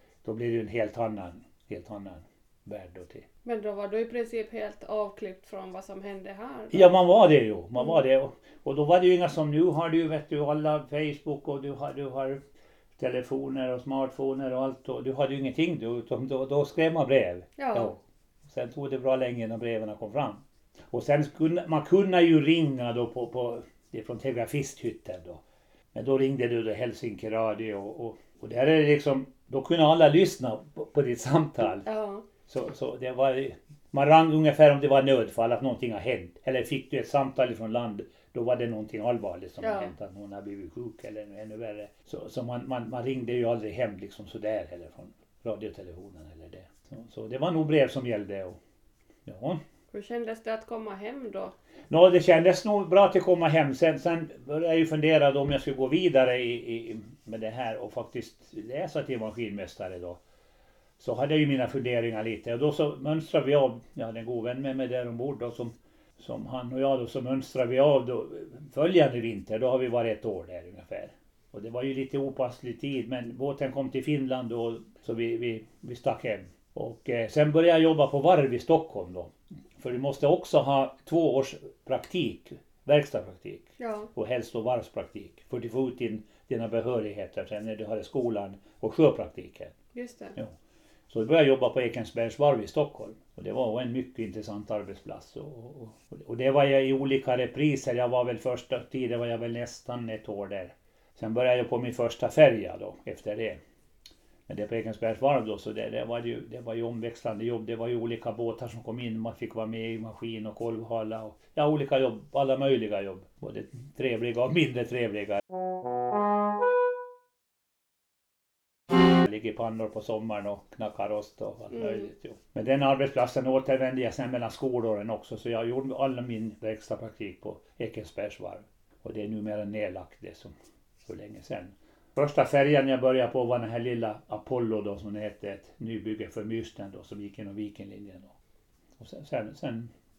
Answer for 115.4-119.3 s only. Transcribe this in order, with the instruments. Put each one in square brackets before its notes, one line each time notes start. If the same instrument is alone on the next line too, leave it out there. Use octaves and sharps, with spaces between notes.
[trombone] F#3
B2
G#3
B4
[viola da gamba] F3 C4 F#4 [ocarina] G4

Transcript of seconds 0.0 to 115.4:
då blev det en helt annan, helt annan värld då till. Men då var du i princip helt avklippt från vad som hände här? Då. Ja, man var det ju. Man var Mm. det. Och, och då var det ju inga som nu har du, vet du, alla Facebook och du har, du har telefoner och smartphoner och allt. Och du hade ju ingenting du, utan då, då skrev man brev. Ja. Sen tog det bra länge innan breven kom fram. Och sen kunde man kunde ju ringa då på, på det är från telegrafisthytten då. Men då ringde du till Helsinki Radio och, och, och där är det liksom, då kunde alla lyssna på, på ditt samtal. Ja. Så, så det var, man rang ungefär om det var nödfall, att någonting har hänt. Eller fick du ett samtal från land, då var det någonting allvarligt som Ja. har hänt, att någon har blivit sjuk eller ännu värre. Så, så man, man, man ringde ju aldrig hem liksom sådär heller från radiotelefonen eller det. Så, så det var nog brev som gällde. Och, ja. Hur kändes det att komma hem då? Nå, det kändes nog bra att komma hem. Sen, sen började jag ju fundera då om jag skulle gå vidare i, i, med det här och faktiskt läsa till maskinmästare då. Så hade jag ju mina funderingar lite och då så mönstrade vi av, jag hade en god vän med mig där ombord då som, som han och jag då så mönstrade vi av då följande vinter, då har vi varit ett år där ungefär. Och det var ju lite opasslig tid men båten kom till Finland då så vi, vi, vi stack hem. Och eh, sen började jag jobba på varv i Stockholm då. För du måste också ha två års praktik, verkstadspraktik Ja. och helst då varvspraktik. För att få ut din, dina behörigheter sen när du hade skolan och sjöpraktiken. Just det. Ja. Så jag började jobba på Ekensbergs varv i Stockholm. Och det var en mycket intressant arbetsplats. Och, och, och det var jag i olika repriser. Jag var väl första tiden var jag väl nästan ett år där. Sen började jag på min första färja då efter det. Men det på Ekensbergs varv då så det, det, var ju, det var ju omväxlande jobb. Det var ju olika båtar som kom in. Man fick vara med i maskin och kolvhala och ja, olika jobb. Alla möjliga jobb. Både trevliga och mindre trevliga.